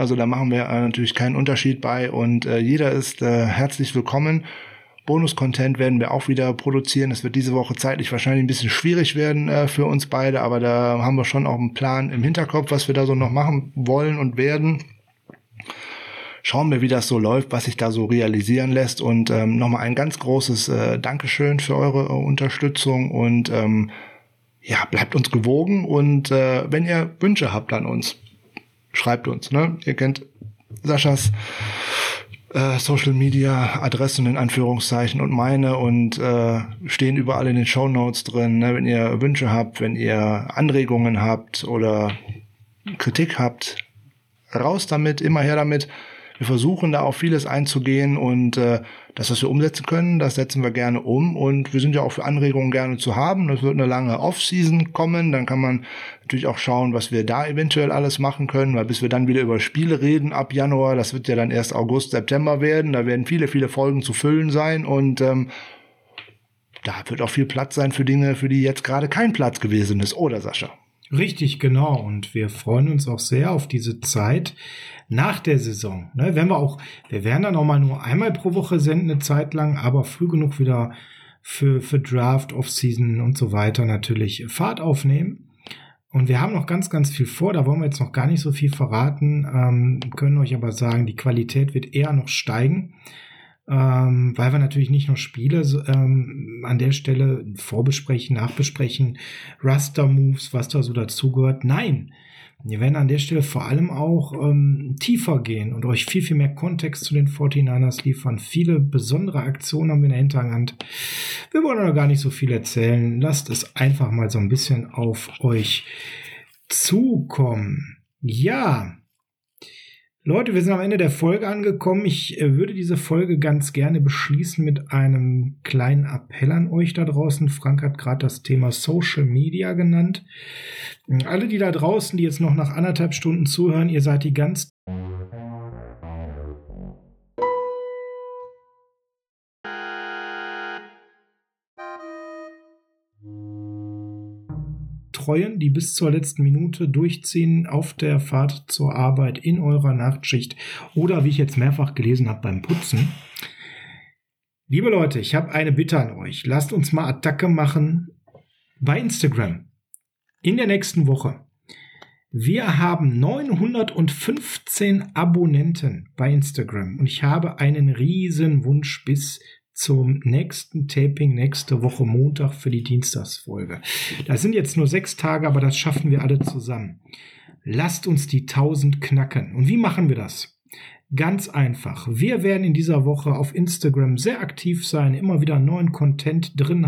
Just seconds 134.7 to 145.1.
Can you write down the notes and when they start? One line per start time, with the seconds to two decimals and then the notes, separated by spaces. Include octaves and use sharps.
134.87 F#2
135.32 A#2
135.72 A#1
136.02 E2
136.26 D2
136.69 F#1
137.38 B4 B5
139.64 G#3 F4 G#4 A#4 F#5 G5
141.78 F4 D#5 G5
141.99 E4 D#5
143.15 G#2
144.49 A#1 D3 D#3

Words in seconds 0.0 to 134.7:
Also da machen wir äh, natürlich keinen Unterschied bei und äh, jeder ist äh, herzlich willkommen. Bonus-Content werden wir auch wieder produzieren. Es wird diese Woche zeitlich wahrscheinlich ein bisschen schwierig werden äh, für uns beide, aber da haben wir schon auch einen Plan im Hinterkopf, was wir da so noch machen wollen und werden schauen wir, wie das so läuft, was sich da so realisieren lässt. Und ähm, nochmal ein ganz großes äh, Dankeschön für eure äh, Unterstützung und ähm, ja, bleibt uns gewogen. Und äh, wenn ihr Wünsche habt an uns, schreibt uns. Ne? Ihr kennt Saschas äh, Social Media Adressen in Anführungszeichen und meine und äh, stehen überall in den Show Notes drin. Ne? Wenn ihr Wünsche habt, wenn ihr Anregungen habt oder Kritik habt, raus damit, immer her damit. Wir versuchen da auf vieles einzugehen und äh, das, was wir umsetzen können, das setzen wir gerne um und wir sind ja auch für Anregungen gerne zu haben. Es wird eine lange Off-Season kommen, dann kann man natürlich auch schauen, was wir da eventuell alles machen können, weil bis wir dann wieder über Spiele reden ab Januar, das wird ja dann erst August, September werden, da werden viele, viele Folgen zu füllen sein und ähm, da wird auch viel Platz sein für Dinge, für die jetzt gerade kein Platz gewesen ist, oder Sascha? Richtig, genau. Und wir freuen uns auch sehr auf diese Zeit nach der Saison. Ne, wenn wir auch, wir werden dann auch mal nur einmal pro Woche senden, eine Zeit lang, aber früh genug wieder für, für Draft, Offseason und so weiter natürlich Fahrt aufnehmen. Und wir haben noch ganz, ganz viel vor. Da wollen wir jetzt noch gar nicht so viel verraten, ähm, können euch aber sagen, die Qualität wird eher noch steigen. Ähm, weil wir natürlich nicht nur Spiele ähm, an der Stelle vorbesprechen, nachbesprechen, Raster-Moves, was da so dazugehört. Nein, wir werden an der Stelle vor allem auch ähm, tiefer gehen und euch viel, viel mehr Kontext zu den 49ers liefern. Viele besondere Aktionen haben wir in der Hinterhand. Wir wollen aber gar nicht so viel erzählen. Lasst es einfach mal so ein bisschen auf euch zukommen. Ja, Leute, wir sind am Ende der Folge angekommen. Ich äh, würde diese Folge ganz gerne beschließen mit einem kleinen Appell an euch da draußen. Frank hat gerade das Thema Social Media genannt. Alle, die da draußen, die jetzt noch nach anderthalb Stunden zuhören, ihr seid die ganz